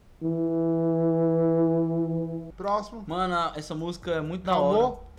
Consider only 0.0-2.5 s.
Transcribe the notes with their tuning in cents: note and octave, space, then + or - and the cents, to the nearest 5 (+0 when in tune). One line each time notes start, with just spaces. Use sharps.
E3 +0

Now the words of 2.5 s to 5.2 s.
Próximo. Mano, essa música é muito da hora.